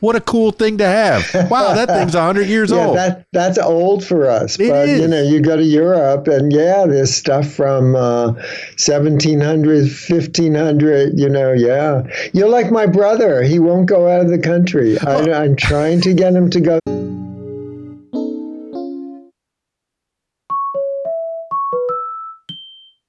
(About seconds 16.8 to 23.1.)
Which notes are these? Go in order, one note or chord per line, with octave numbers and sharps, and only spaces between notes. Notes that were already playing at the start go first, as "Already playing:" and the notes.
G2 B2 F#3 D4 G#4
B3 C#4 D#4 A4
C#4 F4
C#6
C#5
E5
C#6
B4
E6
G7